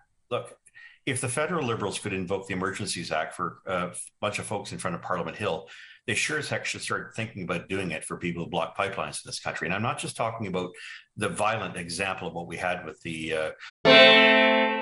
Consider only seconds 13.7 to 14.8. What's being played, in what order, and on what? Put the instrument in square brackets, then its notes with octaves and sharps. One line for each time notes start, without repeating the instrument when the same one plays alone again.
[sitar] A3 C4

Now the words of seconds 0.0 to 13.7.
look, if the federal liberals could invoke the Emergencies Act for uh, a bunch of folks in front of Parliament Hill, they sure as heck should start thinking about doing it for people who block pipelines in this country. And I'm not just talking about the violent example of what we had with the uh,